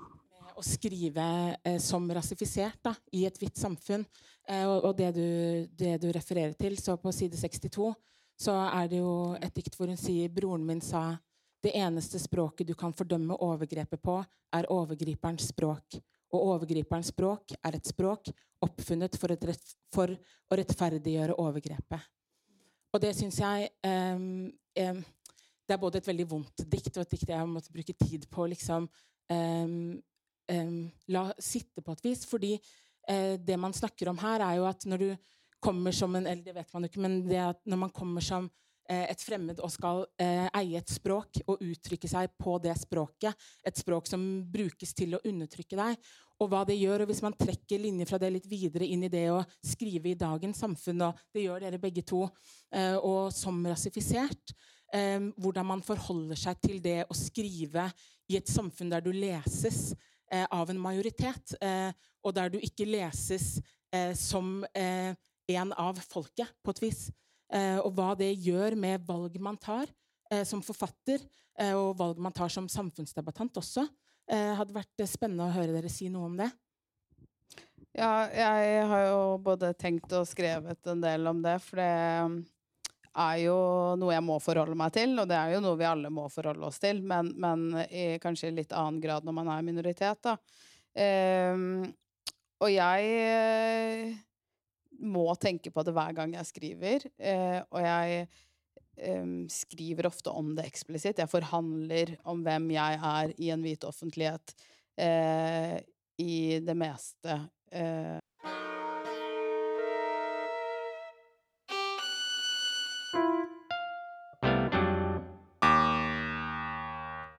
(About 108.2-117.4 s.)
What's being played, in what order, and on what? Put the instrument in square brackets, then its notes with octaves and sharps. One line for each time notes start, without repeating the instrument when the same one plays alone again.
[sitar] A2 F#3 [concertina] D#4 [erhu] A#4
[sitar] A3 A4
[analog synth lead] A#4 [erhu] E5
[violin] G4
F#6
[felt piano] E4 F4
[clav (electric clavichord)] F5
C2 G3 A3 B3 E4 F5
F2 F#3 G3 D4
[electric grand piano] D#2 D6